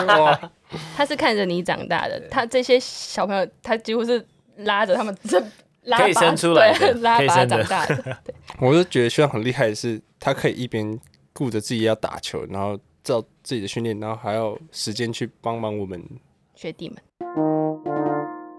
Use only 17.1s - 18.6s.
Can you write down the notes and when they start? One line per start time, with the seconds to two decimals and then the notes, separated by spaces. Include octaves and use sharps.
17.21 F4
17.36 D#3 D#4
17.86 D3 F4
17.96 D#4
18.06 F4